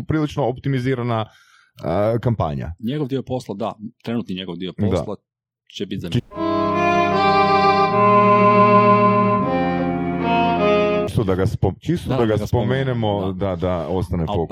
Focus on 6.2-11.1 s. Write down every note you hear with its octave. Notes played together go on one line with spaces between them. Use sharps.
G2 E3 G#3 E4
F4
G4
A#2 G3 G#3
F2 C#3 F3 C4
A#3
G#3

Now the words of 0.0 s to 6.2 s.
prilično optimizirana a, kampanja. njegov dio posla, da, trenutni njegov dio Da. Će biti zanimljiv.